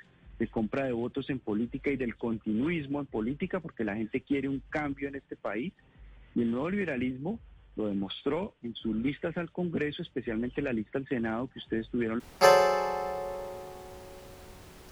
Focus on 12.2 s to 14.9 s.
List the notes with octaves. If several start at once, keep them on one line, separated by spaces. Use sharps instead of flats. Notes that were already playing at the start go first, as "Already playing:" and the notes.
F#3 G#4 A4 C5 D5 G#5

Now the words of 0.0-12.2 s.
de compra de votos en política y del continuismo en política, porque la gente quiere un cambio en este país. Y el nuevo liberalismo lo demostró en sus listas al Congreso, especialmente la lista al Senado que ustedes tuvieron